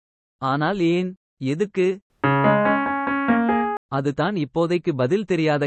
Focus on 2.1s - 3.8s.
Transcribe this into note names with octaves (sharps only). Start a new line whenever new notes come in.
C#3
G#3
C#4
C#4
C#4
A#3
G#4